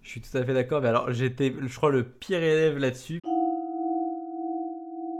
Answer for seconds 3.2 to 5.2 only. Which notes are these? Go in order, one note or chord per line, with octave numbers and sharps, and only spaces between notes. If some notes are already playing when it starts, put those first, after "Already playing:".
D#4 E4 F5 F#5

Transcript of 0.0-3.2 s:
Je suis tout à fait d'accord, mais alors j'étais, je crois, le pire élève là-dessus,